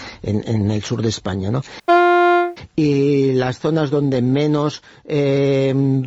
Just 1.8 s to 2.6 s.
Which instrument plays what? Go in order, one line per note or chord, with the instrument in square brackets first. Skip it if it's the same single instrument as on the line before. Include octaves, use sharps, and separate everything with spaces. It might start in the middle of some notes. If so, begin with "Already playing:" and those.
[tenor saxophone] F4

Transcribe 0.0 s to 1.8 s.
en- en el sur de España, ¿no?